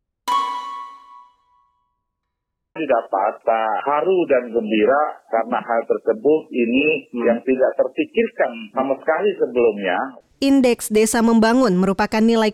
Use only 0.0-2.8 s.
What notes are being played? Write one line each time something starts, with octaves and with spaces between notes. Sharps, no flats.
B5 C#6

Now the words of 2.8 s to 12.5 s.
didapat, tak haru dan gembira karena hal tersebut ini hmm. yang tidak terpikirkan sama sekali sebelumnya Indeks Desa Membangun merupakan nilai